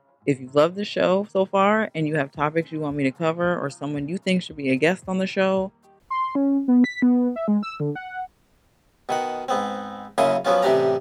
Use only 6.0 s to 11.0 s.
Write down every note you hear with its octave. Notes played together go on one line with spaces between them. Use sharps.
C6
C#4
B3
B6
B3
E5
G#3
E6
D3
F#5
B2 D#3 F#5
G#2 B3 C4
F#2 C#3 A#3 E4 C6 D#6
F3 F#3 B3 C#4 F4
A1 C3 E3 D4 G4 A#5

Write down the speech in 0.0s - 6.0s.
If you've loved the show so far and you have topics you want me to cover or someone you think should be a guest on the show,